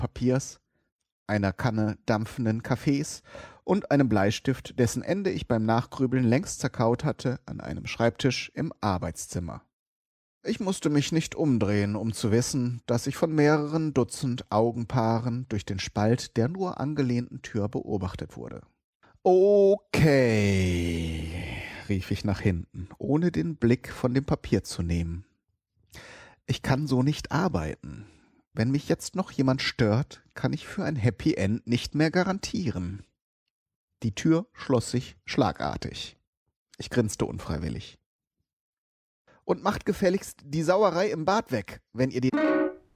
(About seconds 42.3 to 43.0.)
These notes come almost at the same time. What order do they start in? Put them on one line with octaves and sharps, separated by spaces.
D4 D#5 D#4 C#5 F#4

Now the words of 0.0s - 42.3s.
Papiers, einer Kanne dampfenden Kaffees und einem Bleistift, dessen Ende ich beim Nachgrübeln längst zerkaut hatte, an einem Schreibtisch im Arbeitszimmer. Ich musste mich nicht umdrehen, um zu wissen, dass ich von mehreren Dutzend Augenpaaren durch den Spalt der nur angelehnten Tür beobachtet wurde. Okay, rief ich nach hinten, ohne den Blick von dem Papier zu nehmen. Ich kann so nicht arbeiten. Wenn mich jetzt noch jemand stört, kann ich für ein Happy End nicht mehr garantieren. Die Tür schloss sich schlagartig. Ich grinste unfreiwillig. Und macht gefälligst die Sauerei im Bad weg, wenn ihr die